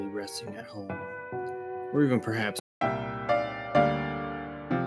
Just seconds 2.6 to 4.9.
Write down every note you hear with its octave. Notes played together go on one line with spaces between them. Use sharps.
C2 A#2 G3 A#3 E5 G5
D5 F5
D2 D3 G3 A#3 D5 F5
C3 F3